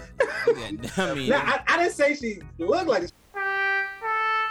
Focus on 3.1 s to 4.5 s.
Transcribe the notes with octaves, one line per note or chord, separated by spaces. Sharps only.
G4
A4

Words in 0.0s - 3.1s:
though. I mean, Now, I, I didn't say she looked like it.